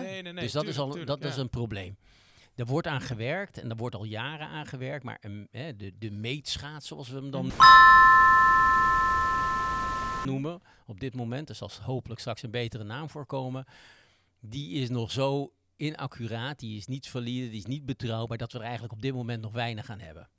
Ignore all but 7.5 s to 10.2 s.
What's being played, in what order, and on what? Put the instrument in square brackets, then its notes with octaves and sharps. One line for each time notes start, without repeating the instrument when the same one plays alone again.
[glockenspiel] C6 E6 A6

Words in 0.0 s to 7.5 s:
Nee, nee, nee, dus dat, is, al, tuurlijk, dat is een probleem. Er wordt aan gewerkt en er wordt al jaren aan gewerkt. Maar een, hè, de, de meetschaats, zoals we hem dan Mhm.